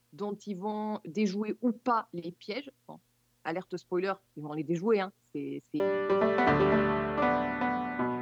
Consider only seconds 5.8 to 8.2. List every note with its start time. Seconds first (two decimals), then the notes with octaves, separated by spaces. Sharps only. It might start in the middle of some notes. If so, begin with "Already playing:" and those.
Already playing: G3 D4
6.10 G3
6.21 A3
6.38 B3
6.47 D2 D3 A3
6.60 G3
6.72 A3
7.17 D4
7.22 B3
7.61 B3
7.99 B2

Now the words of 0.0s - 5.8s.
dont ils vont déjouer ou pas les pièges. Alerte spoiler, ils vont les déjouer, hein. c'est